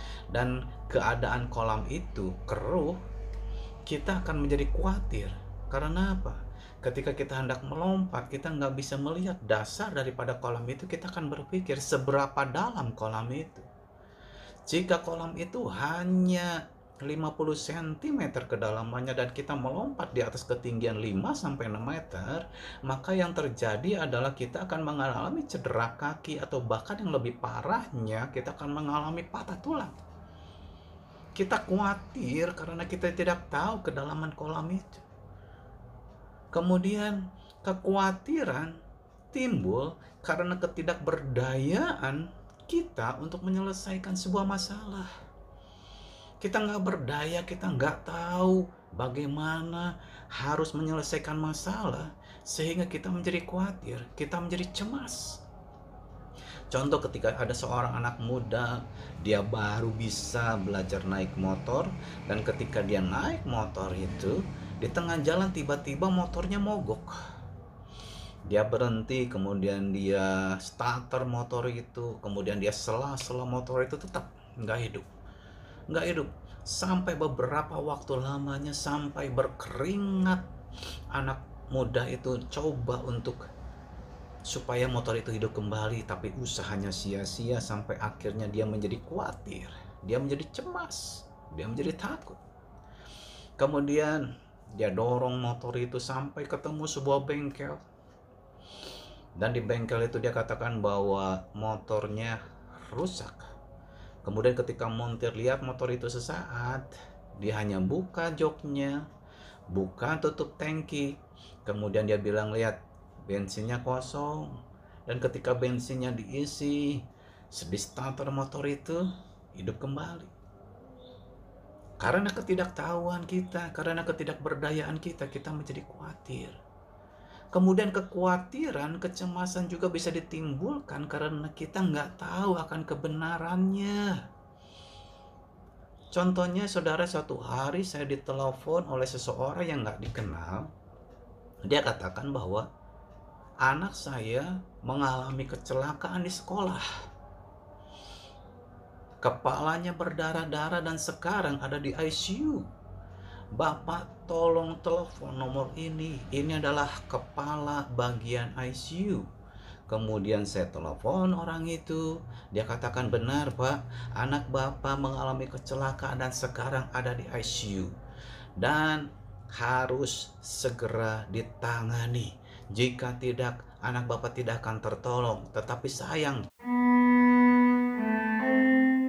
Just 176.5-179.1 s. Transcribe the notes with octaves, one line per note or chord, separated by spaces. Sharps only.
B3
A3
C4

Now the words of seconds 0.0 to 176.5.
dan keadaan kolam itu keruh kita akan menjadi khawatir. Karena apa ketika kita hendak melompat, kita nggak bisa melihat dasar daripada kolam itu, kita akan berpikir seberapa dalam kolam itu. Jika kolam itu hanya 50 cm kedalamannya dan kita melompat di atas ketinggian 5 sampai 6 meter, maka yang terjadi adalah kita akan mengalami cedera kaki atau bahkan yang lebih parahnya kita akan mengalami patah tulang. Kita khawatir karena kita tidak tahu kedalaman kolam itu. Kemudian kekhawatiran timbul karena ketidakberdayaan kita untuk menyelesaikan sebuah masalah. Kita nggak berdaya, kita nggak tahu bagaimana harus menyelesaikan masalah sehingga kita menjadi khawatir, kita menjadi cemas. Contoh ketika ada seorang anak muda, dia baru bisa belajar naik motor dan ketika dia naik motor itu, di tengah jalan tiba-tiba motornya mogok. Dia berhenti, kemudian dia starter motor itu, kemudian dia sela-sela motor itu tetap nggak hidup. Nggak hidup. Sampai beberapa waktu lamanya, sampai berkeringat. Anak muda itu coba untuk supaya motor itu hidup kembali, tapi usahanya sia-sia sampai akhirnya dia menjadi khawatir. Dia menjadi cemas. Dia menjadi takut. Kemudian dia dorong motor itu sampai ketemu sebuah bengkel. Dan di bengkel itu dia katakan bahwa motornya rusak. Kemudian ketika montir lihat motor itu sesaat, dia hanya buka joknya, buka tutup tangki. Kemudian dia bilang, lihat bensinnya kosong. Dan ketika bensinnya diisi, di starter motor itu hidup kembali. Karena ketidaktahuan kita, karena ketidakberdayaan kita, kita menjadi khawatir. Kemudian kekhawatiran, kecemasan juga bisa ditimbulkan karena kita nggak tahu akan kebenarannya. Contohnya saudara suatu hari saya ditelepon oleh seseorang yang nggak dikenal. Dia katakan bahwa anak saya mengalami kecelakaan di sekolah Kepalanya berdarah-darah dan sekarang ada di ICU. Bapak tolong telepon nomor ini. Ini adalah kepala bagian ICU. Kemudian saya telepon orang itu. Dia katakan benar pak, anak bapak mengalami kecelakaan dan sekarang ada di ICU. Dan harus segera ditangani. Jika tidak, anak bapak tidak akan tertolong. Tetapi sayang